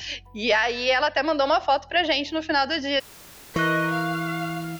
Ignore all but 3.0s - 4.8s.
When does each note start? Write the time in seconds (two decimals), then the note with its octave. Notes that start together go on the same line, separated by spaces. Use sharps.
3.56 E3 A#4 D#5 C#6 F#6
3.93 F5